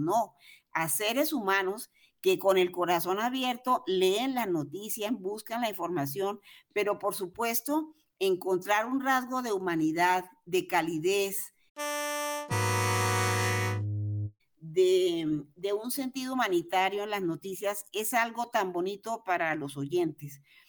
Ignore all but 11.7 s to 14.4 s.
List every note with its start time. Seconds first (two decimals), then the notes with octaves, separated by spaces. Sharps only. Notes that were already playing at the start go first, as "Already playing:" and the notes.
11.79 D4
12.51 G#2 F#3 A#3 B3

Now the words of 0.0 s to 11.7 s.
no, a seres humanos que con el corazón abierto leen las noticias, buscan la información, pero por supuesto encontrar un rasgo de humanidad, de calidez,